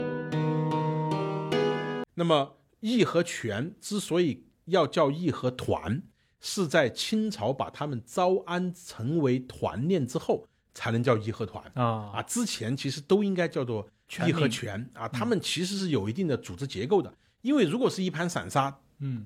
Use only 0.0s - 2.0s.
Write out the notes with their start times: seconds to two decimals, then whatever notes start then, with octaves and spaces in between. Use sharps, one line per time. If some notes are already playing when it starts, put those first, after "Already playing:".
Already playing: D#3 G3 B3
0.32 D#3
0.71 D#3
1.11 G3
1.52 B3 G#4